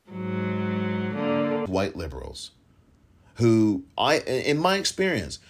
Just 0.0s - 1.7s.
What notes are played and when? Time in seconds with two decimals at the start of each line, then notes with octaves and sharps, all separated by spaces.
0.10 G#2 F#3
1.14 D3 A#3